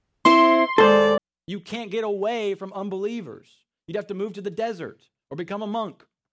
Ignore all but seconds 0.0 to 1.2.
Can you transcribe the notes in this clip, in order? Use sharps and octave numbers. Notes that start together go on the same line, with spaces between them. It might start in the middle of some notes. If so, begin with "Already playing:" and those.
C4 E4 C5 C6
D#2 G#3 A4 C5 D5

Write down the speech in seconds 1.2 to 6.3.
You can't get away from unbelievers. You'd have to move to the desert or become a monk.